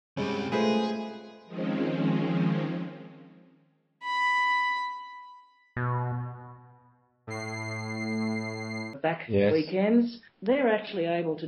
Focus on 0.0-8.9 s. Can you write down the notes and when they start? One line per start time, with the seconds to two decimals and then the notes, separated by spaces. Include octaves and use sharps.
0.17 G2 C3 G3 G#3 C#4
0.52 G#3 A3 F4 G#4 B4 C5
1.46 D#3 F3 G#3 C4 C#4
4.04 B5
5.76 B2
7.27 A2 C7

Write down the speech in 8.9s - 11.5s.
back yes. weekends. They're actually able to